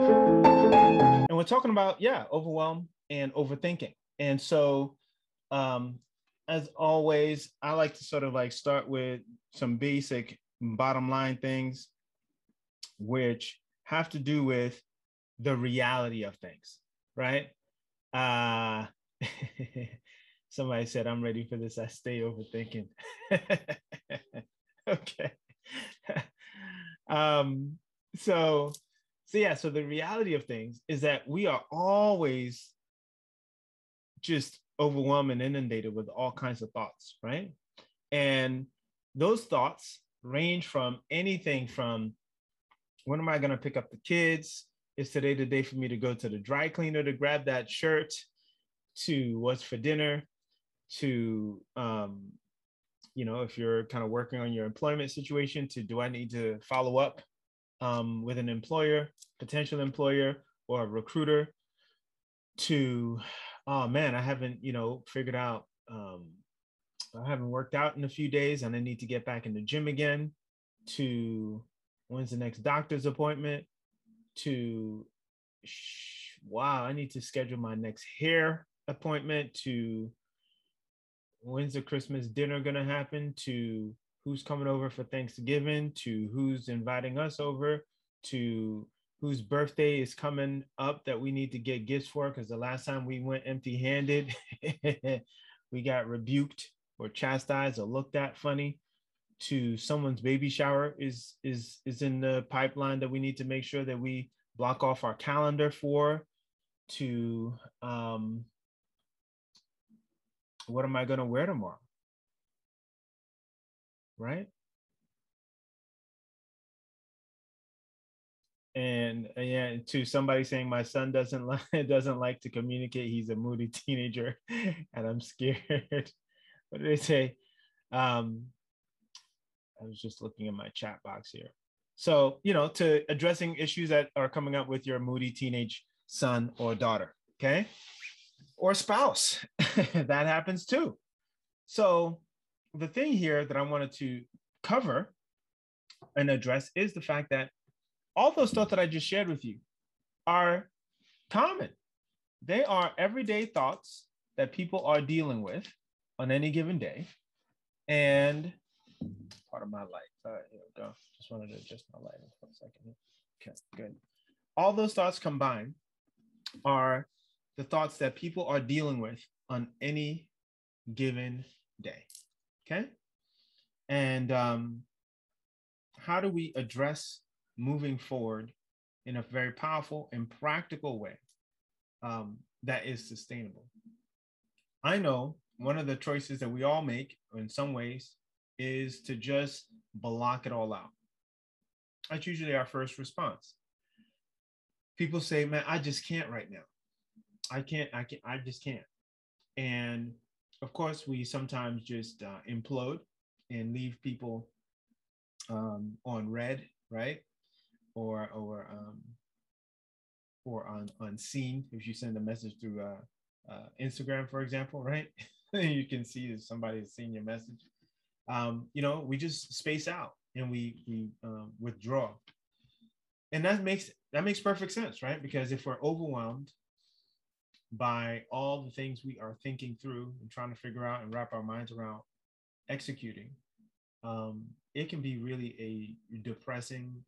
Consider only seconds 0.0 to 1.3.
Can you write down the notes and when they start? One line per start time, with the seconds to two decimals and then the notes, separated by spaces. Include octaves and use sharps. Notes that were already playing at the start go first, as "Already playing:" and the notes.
Already playing: C4 G#5
0.08 A3
0.26 E3
0.44 C4 A5
0.63 A3
0.72 G#5
0.81 E3
0.99 C3 G#5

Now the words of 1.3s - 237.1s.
and we're talking about yeah overwhelm and overthinking. And so, um, as always, I like to sort of like start with some basic bottom line things, which have to do with the reality of things, right? Uh, somebody said, I'm ready for this. I stay overthinking. okay. um, so, so yeah, so the reality of things is that we are always just overwhelmed and inundated with all kinds of thoughts, right? And those thoughts range from anything from when am I going to pick up the kids? Is today the day for me to go to the dry cleaner to grab that shirt? To what's for dinner? To, um, you know, if you're kind of working on your employment situation, to do I need to follow up um, with an employer, potential employer, or a recruiter? To oh man, I haven't, you know, figured out, um, I haven't worked out in a few days and I need to get back in the gym again to when's the next doctor's appointment to wow, I need to schedule my next hair appointment to when's the Christmas dinner going to happen to who's coming over for Thanksgiving to who's inviting us over to whose birthday is coming up that we need to get gifts for. Because the last time we went empty handed, we got rebuked or chastised or looked at funny to someone's baby shower is is is in the pipeline that we need to make sure that we block off our calendar for to um what am i going to wear tomorrow right? And yeah to somebody saying my son doesn't like doesn't like to communicate. He's a moody teenager and i'm scared. What did they say? Um i was just looking in my chat box here. So you know to addressing issues that are coming up with your moody teenage son or daughter okay? Or spouse. That happens too. So the thing here that i wanted to cover and address is the fact that all those thoughts that I just shared with you are common. They are everyday thoughts that people are dealing with on any given day. And part of my light. All right, here we go. Just wanted to adjust my lighting for a second. Okay, good. All those thoughts combined are the thoughts that people are dealing with on any given day. Okay. And um, how do we address moving forward in a very powerful and practical way um, that is sustainable. I know one of the choices that we all make in some ways is to just block it all out. That's usually our first response. People say, man, I just can't right now. I can't, I can't, I just can't. And of course, we sometimes just uh, implode and leave people um, on read, right? or or um, or on seen if you send a message through uh, uh, Instagram, for example, right? you can see if somebody has seen your message. Um, you know, we just space out and we we um, withdraw, and that makes that makes perfect sense, right? Because if we're overwhelmed by all the things we are thinking through and trying to figure out and wrap our minds around executing, um, it can be really a depressing,